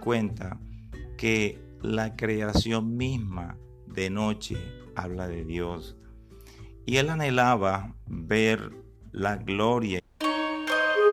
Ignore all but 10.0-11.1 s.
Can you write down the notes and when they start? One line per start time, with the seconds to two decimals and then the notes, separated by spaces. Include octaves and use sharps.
10.21 D#4 C#5
10.67 C5 C#5 D#5
10.95 G#4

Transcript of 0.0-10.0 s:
cuenta que la creación misma de noche habla de Dios y él anhelaba ver la gloria